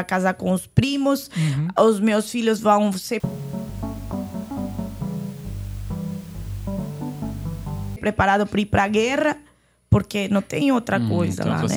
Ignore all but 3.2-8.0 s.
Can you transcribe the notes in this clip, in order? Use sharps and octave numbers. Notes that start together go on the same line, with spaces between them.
C#3 F#3 A3
F#3 A3
G1
A3 C#4
F#2 G3 B3
F#3 A3
C#4
G1 G3 B3
F#3 A3
C#3 E3 G3
G1
F#2 E3 G3
G1
G3
D3 F#3 A3
B3 D4
G1 A3 C#4
E3
G2 D3